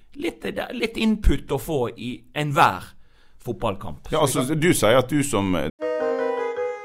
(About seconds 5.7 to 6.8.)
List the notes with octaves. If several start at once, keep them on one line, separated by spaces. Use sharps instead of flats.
D#4 B4
C4 A#4
A#4 B4
G#4 A#4
G#4 B4